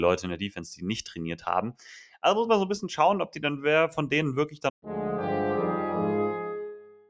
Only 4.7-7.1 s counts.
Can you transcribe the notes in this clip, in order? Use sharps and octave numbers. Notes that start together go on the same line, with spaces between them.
D2 D3 F3 G#3
G2 D3 F3 G#3 G4
F2 D#3 G3 G#4
G#2 F3 G#3